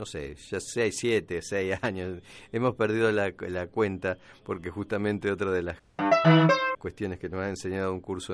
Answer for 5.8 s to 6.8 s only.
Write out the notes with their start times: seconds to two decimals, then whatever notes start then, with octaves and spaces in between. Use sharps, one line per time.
5.99 G2
6.11 E5
6.24 D#3
6.49 C5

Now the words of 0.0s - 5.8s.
sé, ya seis, siete, seis años. Hemos perdido la, la, cuenta porque justamente otra de las